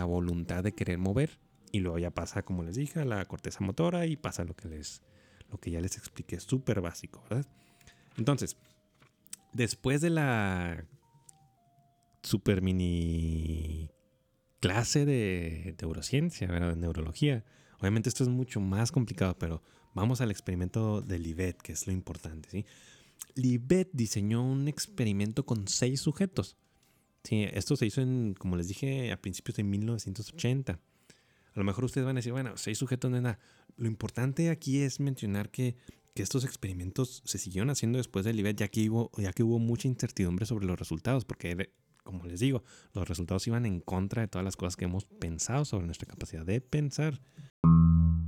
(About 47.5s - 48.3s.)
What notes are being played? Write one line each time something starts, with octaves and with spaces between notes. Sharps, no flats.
E2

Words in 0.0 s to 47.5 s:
voluntad de querer mover. Y luego ya pasa, como les dije, a la corteza motora y pasa lo que, les, lo que ya les expliqué, súper básico, ¿verdad? Entonces, después de la super mini clase de neurociencia, de neurología. Obviamente esto es mucho más complicado, pero vamos al experimento de Libet, que es lo importante. ¿sí? Libet diseñó un experimento con seis sujetos. Sí, esto se hizo en, como les dije, a principios de 1980. A lo mejor ustedes van a decir, bueno, seis sujetos no es nada. Lo importante aquí es mencionar que, estos experimentos se siguieron haciendo después de Libet, ya que, hubo, mucha incertidumbre sobre los resultados, porque como les digo, los resultados iban en contra de todas las cosas que hemos pensado sobre nuestra capacidad de pensar.